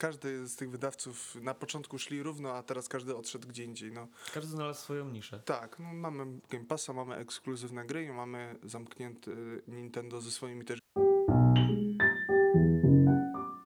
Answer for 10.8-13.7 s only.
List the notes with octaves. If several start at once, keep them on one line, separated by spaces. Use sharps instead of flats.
G4
B1
F#7
G#3
A6
G4
E2
F#1
F#5
D6